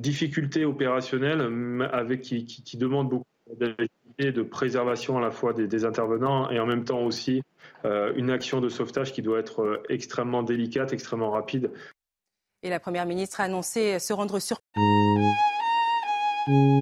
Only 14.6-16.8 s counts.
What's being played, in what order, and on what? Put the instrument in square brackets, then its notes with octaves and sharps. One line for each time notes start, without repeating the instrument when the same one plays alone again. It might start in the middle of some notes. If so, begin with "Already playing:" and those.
[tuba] G#2 [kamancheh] A#5
[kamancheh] G#5
A#5
G#5
[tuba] C#3 [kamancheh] G#5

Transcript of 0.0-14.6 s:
difficulté opérationnelle avec qui, qui, demande beaucoup de préservation à la fois des, intervenants et en même temps aussi euh, une action de sauvetage qui doit être extrêmement délicate, extrêmement rapide Et la Première ministre a annoncé se rendre sur